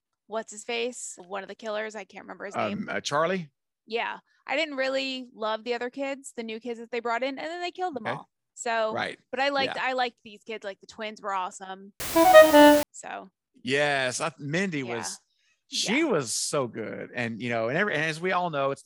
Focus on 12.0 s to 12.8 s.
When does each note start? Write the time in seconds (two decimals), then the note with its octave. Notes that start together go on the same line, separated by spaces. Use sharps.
12.15 E4
12.24 F#5
12.34 D#5
12.43 D#4
12.52 D4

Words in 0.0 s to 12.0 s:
what's his face, one of the killers. I can't remember his name. Um, uh, Charlie. Yeah, I didn't really love the other kids, the new kids that they brought in, and then they killed them Okay. all. So, Right. but I liked I liked these kids. Like the twins were awesome.